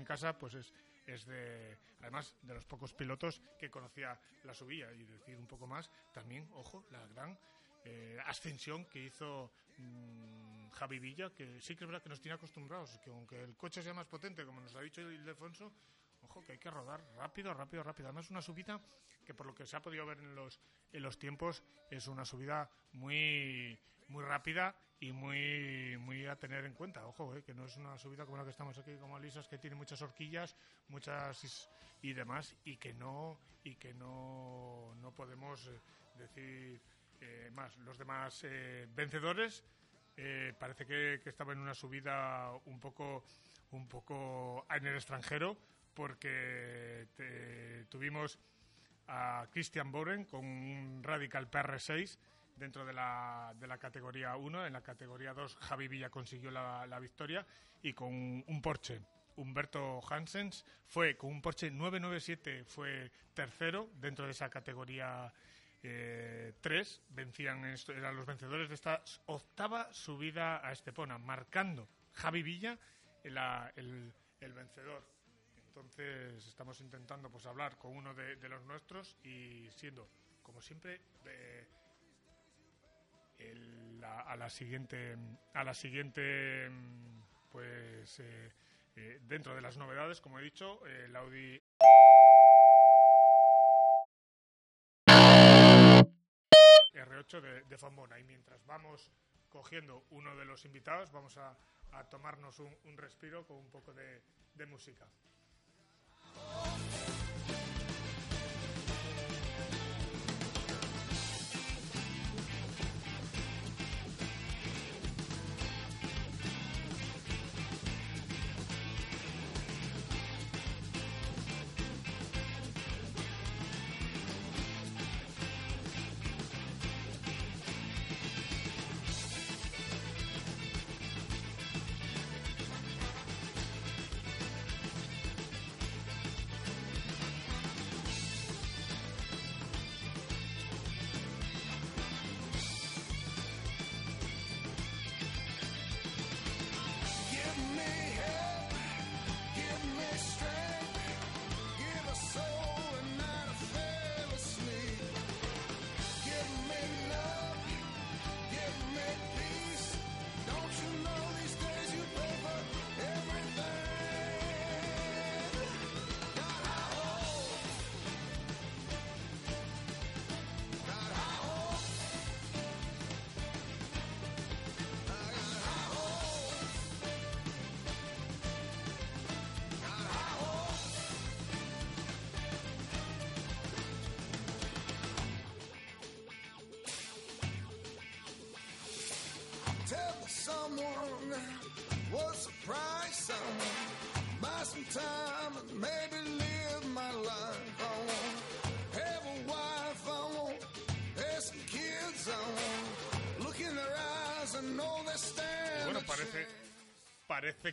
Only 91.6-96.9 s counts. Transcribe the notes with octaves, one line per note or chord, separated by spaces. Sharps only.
E5 G5
B1
D#5